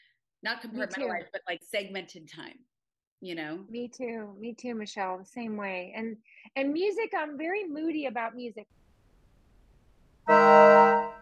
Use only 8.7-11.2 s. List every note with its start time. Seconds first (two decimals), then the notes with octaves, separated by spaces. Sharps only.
10.28 D#3 G#3 E5 G5 A#5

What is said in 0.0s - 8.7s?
Not compartmentalized but like segmented time you know? Me too. Me too michelle the same way. And and music i'm very moody about music.